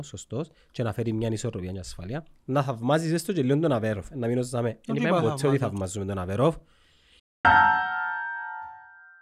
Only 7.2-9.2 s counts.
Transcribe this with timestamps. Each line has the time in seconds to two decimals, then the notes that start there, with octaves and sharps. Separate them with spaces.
7.45 F#5 A5 A#5 E6 F6 G6